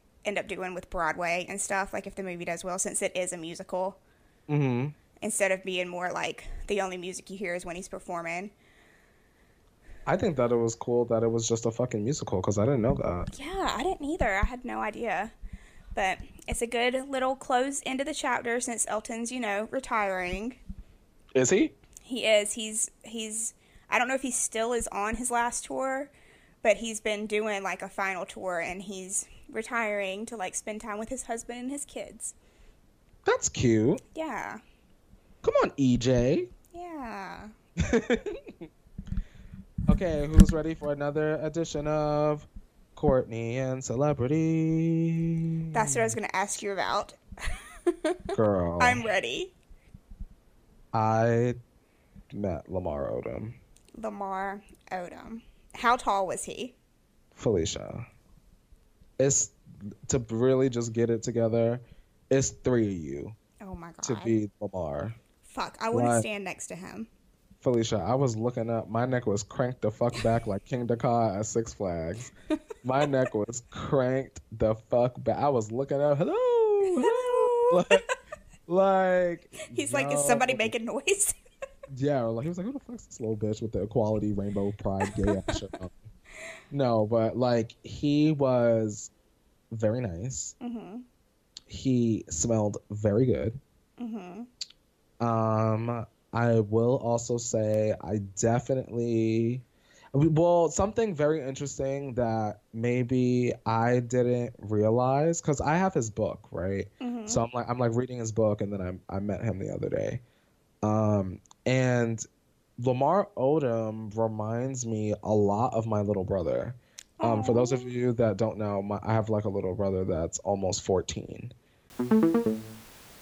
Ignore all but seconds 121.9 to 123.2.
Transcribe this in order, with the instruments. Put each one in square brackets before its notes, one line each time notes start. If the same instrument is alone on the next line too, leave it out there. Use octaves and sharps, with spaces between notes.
[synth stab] B2
A3
E3
A#3
A2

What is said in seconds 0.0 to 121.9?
end up doing with Broadway and stuff. Like if the movie does well, since it is a musical, Mm-hmm. instead of being more like the only music you hear is when he's performing. I think that it was cool that it was just a fucking musical because I didn't know that. Yeah, I didn't either. I had no idea, but it's a good little close end of the chapter since Elton's you know retiring. Is he? He is. He's he's. I don't know if he still is on his last tour, but he's been doing like a final tour, and he's retiring to like spend time with his husband and his kids. That's cute. Yeah, Come on, EJ. yeah. Okay, who's ready for another edition of Courtney and Celebrity? That's what I was gonna ask you about. Girl, I'm ready. I met Lamar Odom. Lamar Odom. How tall was he? Felicia. It's to really just get it together. It's three of you Oh my god. to be Lamar. Fuck. I want to stand next to him. Felicia, I was looking up. My neck was cranked the fuck back like Kingda Ka at Six Flags. My neck was cranked the fuck back. I was looking up. Hello, hello. like, like He's like, is somebody making noise? Yeah, like he was like, "Who the fuck's this little bitch with the equality, rainbow, pride, gay ass shit?" on?" No, but like he was very nice. mm-hmm. He smelled very good. Mm-hmm. Um, I will also say I definitely well something very interesting that maybe I didn't realize because I have his book right, Mm-hmm. so I'm like I'm like reading his book and then I I met him the other day, um and Lamar Odom reminds me a lot of my little brother. Um, for those of you that don't know, my, I have like a little brother that's almost 14.